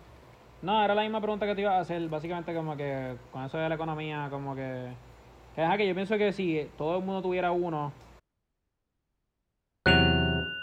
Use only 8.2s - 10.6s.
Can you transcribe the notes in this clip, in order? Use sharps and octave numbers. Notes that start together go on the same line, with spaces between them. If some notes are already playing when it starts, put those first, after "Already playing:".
E2 C3 F#3 F#6 F7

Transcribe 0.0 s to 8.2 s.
No, era la misma pregunta que te iba a hacer, básicamente como que con eso de la economía, como que... Que, que yo pienso que si todo el mundo tuviera uno,